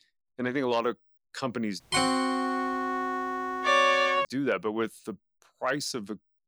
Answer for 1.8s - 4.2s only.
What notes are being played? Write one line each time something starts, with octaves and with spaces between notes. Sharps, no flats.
C4 F#4 F#5 C6
C#5 D5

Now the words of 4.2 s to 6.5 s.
do that, but with the price of the